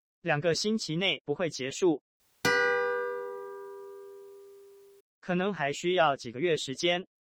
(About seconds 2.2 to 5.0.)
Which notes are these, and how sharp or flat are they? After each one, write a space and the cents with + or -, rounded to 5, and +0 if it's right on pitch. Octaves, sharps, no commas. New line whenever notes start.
G4 +25 B4 -25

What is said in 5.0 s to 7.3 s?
可能还需要几个月时间。